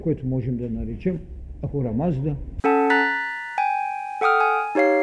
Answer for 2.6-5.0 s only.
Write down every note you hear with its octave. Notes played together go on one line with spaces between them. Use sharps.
C#4 A4 F#5 A5
A#5 F#6 A6 B6
G5 G#5
A4 F#5 G5 D#6 F6
G#5
D#4 G4 C#5 F5 C7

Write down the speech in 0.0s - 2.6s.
което можем да наречем Ахурамазда